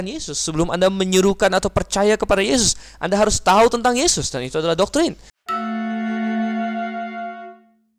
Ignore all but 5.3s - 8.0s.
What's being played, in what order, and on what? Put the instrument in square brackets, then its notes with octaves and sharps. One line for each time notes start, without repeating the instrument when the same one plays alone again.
[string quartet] A3 [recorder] F#4 [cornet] F5 [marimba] E6